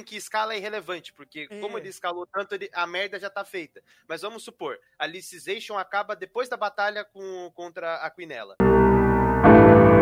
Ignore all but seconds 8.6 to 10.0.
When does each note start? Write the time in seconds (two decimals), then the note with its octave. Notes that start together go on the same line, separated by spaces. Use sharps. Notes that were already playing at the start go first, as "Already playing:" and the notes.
Already playing: C2 B2 G3
9.43 A1 G2 E3 A3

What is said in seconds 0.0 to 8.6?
em que escala é irrelevante, porque é. como ele escalou tanto, ele, a merda já tá feita. Mas vamos supor, a Alicization acaba depois da batalha com, contra a Quinella.